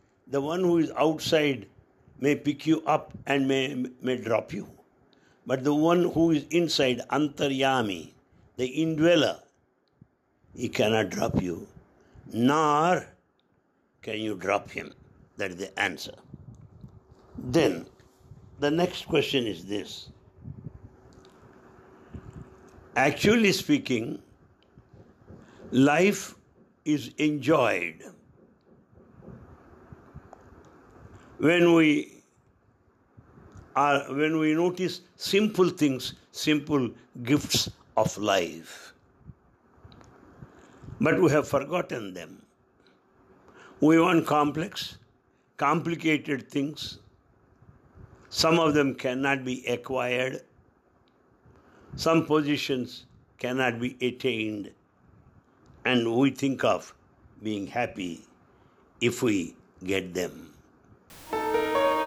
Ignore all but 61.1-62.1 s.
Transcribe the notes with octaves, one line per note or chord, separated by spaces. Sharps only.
D#4 A4
A#4
C#5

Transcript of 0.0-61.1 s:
the one who is outside may pick you up and may, may drop you. But the one who is inside, Antaryami, the indweller, he cannot drop you, nor can you drop him. That is the answer. Then, the next question is this. Actually speaking, life is enjoyed when we are when we notice simple things, simple gifts of life. But we have forgotten them. We want complex, complicated things. Some of them cannot be acquired. Some positions cannot be attained. And we think of being happy if we get them.